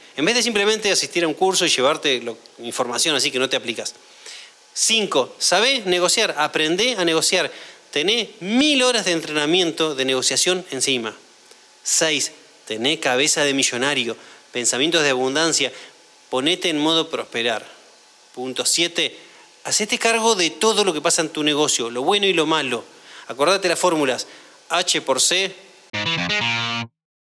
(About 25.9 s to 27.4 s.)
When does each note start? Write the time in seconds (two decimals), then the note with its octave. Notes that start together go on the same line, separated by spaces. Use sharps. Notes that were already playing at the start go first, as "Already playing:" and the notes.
25.94 G#2
26.06 E3
26.18 F2
26.29 G#3
26.41 A#2